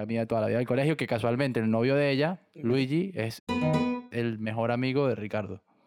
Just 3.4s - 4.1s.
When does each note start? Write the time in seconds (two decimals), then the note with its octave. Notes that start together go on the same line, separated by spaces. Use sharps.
3.49 B3 B4
3.61 D#3
3.73 B3 B4